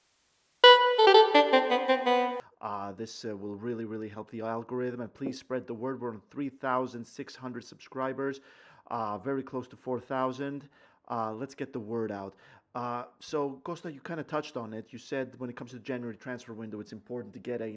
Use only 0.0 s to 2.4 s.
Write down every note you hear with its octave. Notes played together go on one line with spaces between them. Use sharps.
B4
A4
G4
A4
D4
C4
B3
C4
B3